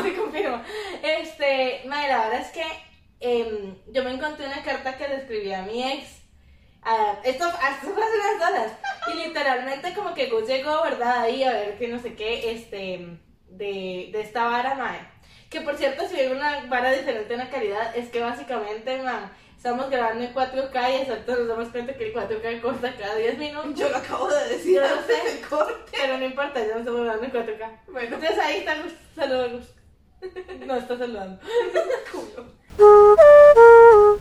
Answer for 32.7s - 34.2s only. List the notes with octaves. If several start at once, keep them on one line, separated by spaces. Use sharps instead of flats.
G#4
E5
D5
A#4
G#4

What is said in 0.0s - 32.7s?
sí confirmo. Este, man, la verdad es que em, yo me encontré una carta que le escribí a mi ex. Ah, esto, hace unas horas. Y literalmente como que Gus llegó, ¿verdad? Ahí a ver que no sé qué, este, de, de esta vara, mae. Que por cierto, si hay una vara diferente en la calidad, es que básicamente, man, estamos grabando en 4K y exacto nos damos cuenta que el 4K corta cada 10 minutos. Yo lo acabo de decir lo antes sé. del corte. Pero no importa, ya no estamos grabando en 4K. Bueno. Entonces ahí está Gus. Saludos. No está saludando. Culo.